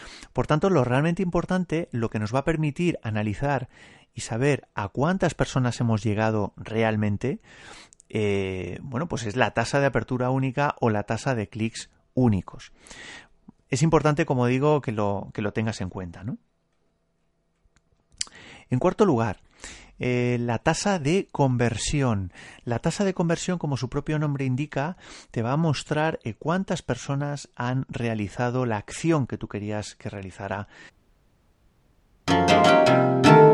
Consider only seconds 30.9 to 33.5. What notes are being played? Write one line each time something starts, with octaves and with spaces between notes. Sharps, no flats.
F#2 F3
F3 G#3 A#3 D#4 G4 C5
F#3 C#4 D#4 F#4 G4
C3 F3 G3
D3 D#3 A3 A#4 A5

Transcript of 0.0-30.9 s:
Por tanto, lo realmente importante, lo que nos va a permitir analizar y saber a cuántas personas hemos llegado realmente, eh, bueno, pues es la tasa de apertura única o la tasa de clics únicos. Es importante, como digo, que lo, que lo tengas en cuenta, ¿no? En cuarto lugar, eh, la tasa de conversión. La tasa de conversión, como su propio nombre indica, te va a mostrar eh, cuántas personas han realizado la acción que tú querías que realizara